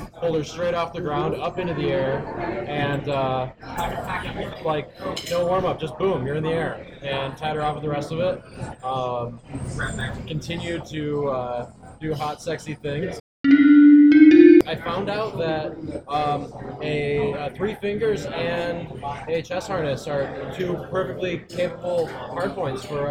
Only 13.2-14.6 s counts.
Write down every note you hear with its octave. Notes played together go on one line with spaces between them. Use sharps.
C#4
D4
D#4
F4